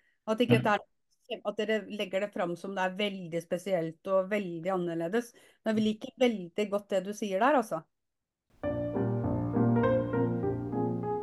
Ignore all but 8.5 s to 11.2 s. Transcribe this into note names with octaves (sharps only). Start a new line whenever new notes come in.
A#1 D5
A#2 G3 A#3
A#1
A#2 G3 A#3
A#4
A#1 C5
A#2 F3 C4 A#4
A#1 G4
A#2 F3 C4 G#4
G#4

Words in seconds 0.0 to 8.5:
At dette er at dere legger det fram som det er veldig spesielt og veldig annerledes. Men vi liker veldig godt det du sier der, altså.